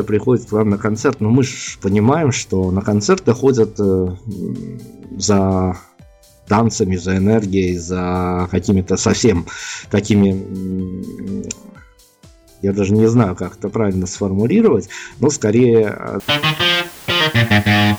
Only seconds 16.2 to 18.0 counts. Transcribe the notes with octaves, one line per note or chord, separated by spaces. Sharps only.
D3
D#3
F3
F3
D#3
A#2
G#2
G#2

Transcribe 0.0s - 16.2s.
приходят к вам на концерт, ну мы же понимаем, что на концерты ходят э, за танцами, за энергией, за какими-то совсем такими я даже не знаю, как это правильно сформулировать, но скорее